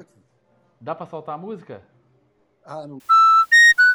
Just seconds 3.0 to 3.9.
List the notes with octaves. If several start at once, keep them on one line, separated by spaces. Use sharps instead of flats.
E6
A#6
F#6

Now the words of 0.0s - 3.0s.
aqui. dá pra soltar a música? Ah, não